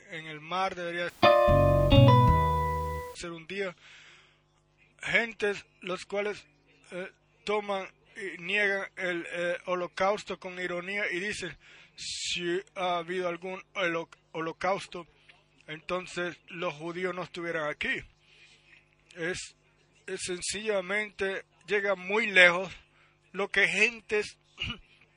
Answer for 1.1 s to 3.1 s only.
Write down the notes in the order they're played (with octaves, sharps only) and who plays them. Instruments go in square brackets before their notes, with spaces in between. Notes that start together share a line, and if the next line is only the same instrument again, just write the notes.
[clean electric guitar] F4 D5 D#5
[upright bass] F#1 C#3
[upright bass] G#2 B2 [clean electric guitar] C#4
[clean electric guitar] B4
[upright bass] D#2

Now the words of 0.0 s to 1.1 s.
en el mar debería